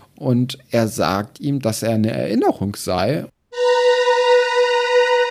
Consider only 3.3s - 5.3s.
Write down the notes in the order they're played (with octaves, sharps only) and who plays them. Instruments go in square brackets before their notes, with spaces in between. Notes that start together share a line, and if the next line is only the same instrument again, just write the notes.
[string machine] B4 A#5